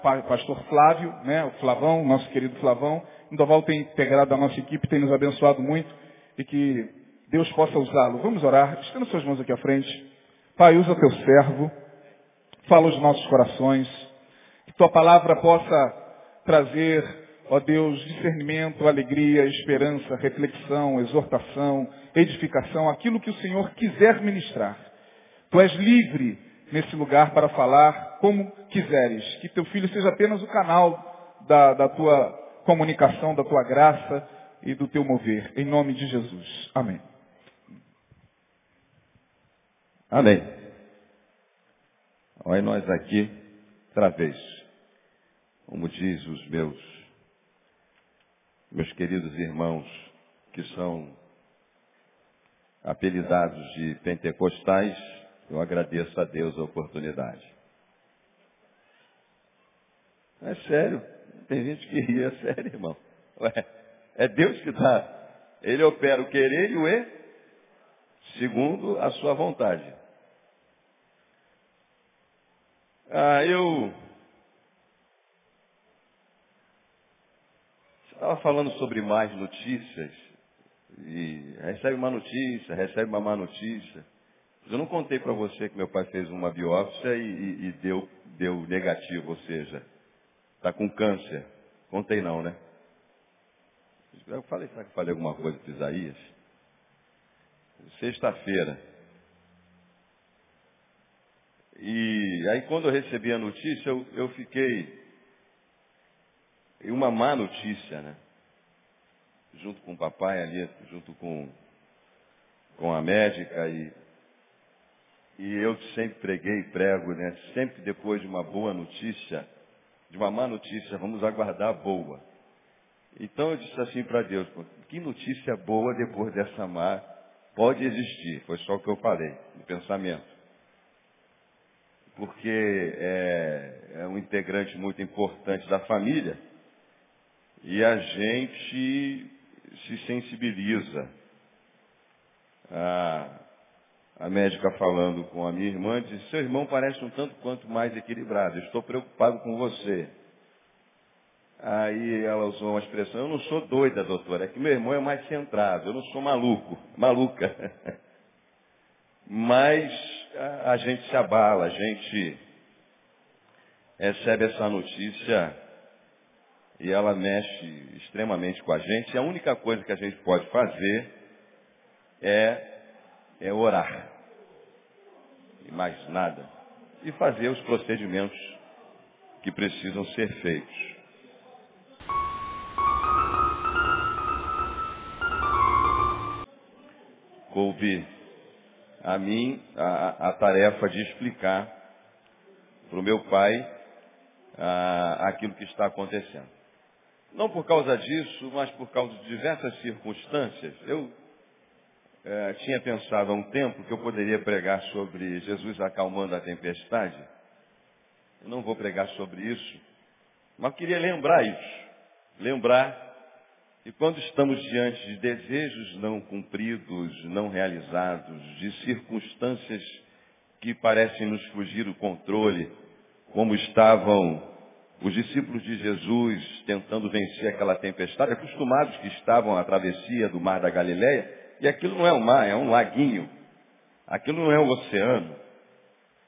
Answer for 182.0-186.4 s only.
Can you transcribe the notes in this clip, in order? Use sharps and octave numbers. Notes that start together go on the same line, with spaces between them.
C#6
C#6
D6
D#6
E6
D#6
E6
F6
E6
D#6
E6
D#6
E6
F6
E6
D6
C#6
C6
C#6
D6
D6